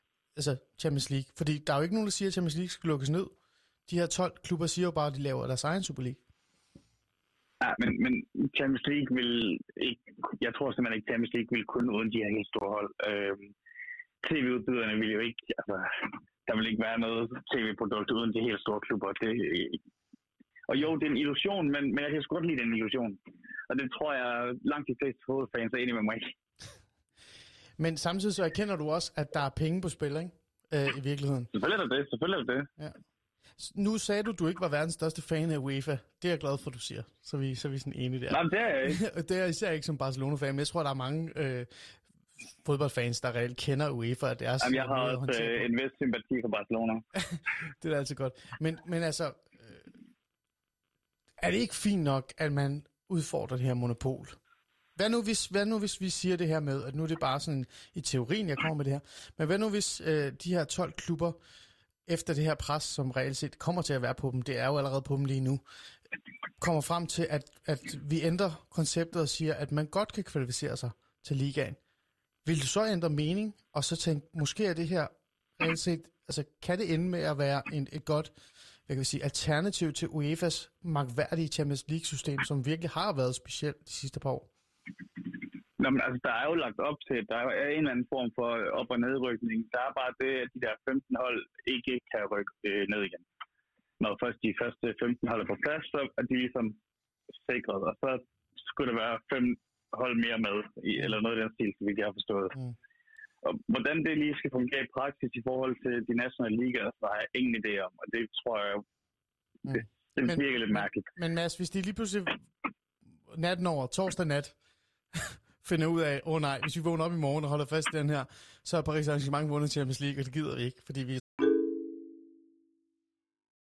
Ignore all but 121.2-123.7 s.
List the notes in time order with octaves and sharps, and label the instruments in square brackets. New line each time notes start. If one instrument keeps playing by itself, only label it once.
[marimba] C#4 E4 G#4 A4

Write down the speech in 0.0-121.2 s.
altså Champions League. Fordi der er jo ikke nogen, der siger, at Champions League skal lukkes ned. De her 12 klubber siger jo bare, at de laver deres egen Super League. ja men, men Champions League vil ikke, jeg tror simpelthen ikke, Champions League vil kun uden de her helt store hold. Øhm, TV-udbyderne vil jo ikke, altså, der vil ikke være noget tv-produkt uden de helt store klubber. Det, og jo, det er en illusion, men, men jeg kan sgu godt lide den illusion. Og det tror jeg langt de fleste fodboldfans er enige med mig. Men samtidig så erkender du også, at der er penge på spil, ikke? Øh, i virkeligheden. Selvfølgelig er det, selvfølgelig er det. Ja. Nu sagde du, du ikke var verdens største fan af UEFA. Det er jeg glad for, du siger. Så er vi, så er vi sådan enige der. Nej, det er jeg ikke. Det er især ikke som Barcelona-fan, men jeg tror, der er mange øh, fodboldfans, der reelt kender UEFA og deres Jamen, jeg har også øh, en vis sympati for Barcelona. Det er altid godt. Men, men altså, øh, er det ikke fint nok, at man udfordrer det her monopol? Hvad nu, hvis, hvad nu hvis vi siger det her med, at nu er det bare sådan i teorien, jeg kommer med det her, men hvad nu hvis øh, de her 12 klubber, efter det her pres, som reelt set kommer til at være på dem, det er jo allerede på dem lige nu, kommer frem til, at, at vi ændrer konceptet og siger, at man godt kan kvalificere sig til ligaen. Vil du så ændre mening, og så tænke, måske er det her reelt set, altså kan det ende med at være en, et godt hvad kan vi sige, alternativ til UEFA's magværdige Champions League-system, som virkelig har været specielt de sidste par år? Nå, men altså, der er jo lagt op til, der er en eller anden form for op- og nedrykning. Der er bare det, at de der 15 hold ikke kan rykke øh, ned igen. Når først de første 15 hold er på plads, så er de ligesom sikret, og så skulle der være fem hold mere med, i, eller noget af den stil, som vi har forstået. Mm. Og hvordan det lige skal fungere i praksis i forhold til de nationale ligaer, så har jeg ingen idé om, og det tror jeg, Mm. det, det Men- virker lidt mærkeligt. Men Mads, hvis de lige pludselig natten over, torsdag nat, finder ud af, åh oh, nej, hvis vi vågner op i morgen og holder fast i den her, så er Paris Arrangement vundet Champions League, og det gider vi ikke, fordi vi er